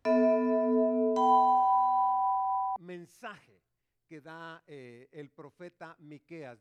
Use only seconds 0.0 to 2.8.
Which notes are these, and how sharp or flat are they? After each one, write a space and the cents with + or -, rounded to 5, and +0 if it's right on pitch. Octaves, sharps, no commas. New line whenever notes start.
B3 +10 A4 +0 E5 -30
G5 -30 B5 +5